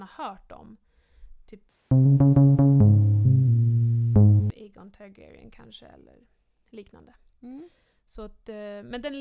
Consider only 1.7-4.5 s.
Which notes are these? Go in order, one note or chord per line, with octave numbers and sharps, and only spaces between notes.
C3
C#3
C#3
C#3
C#3
G#2
C3
A#2
G#2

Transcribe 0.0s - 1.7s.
har hört om. Typ